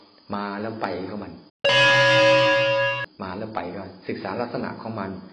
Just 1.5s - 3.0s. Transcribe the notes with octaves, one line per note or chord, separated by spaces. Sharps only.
C#5 B5